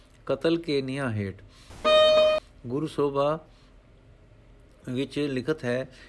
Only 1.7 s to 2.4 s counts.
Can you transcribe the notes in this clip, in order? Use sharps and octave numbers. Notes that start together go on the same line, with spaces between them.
D#5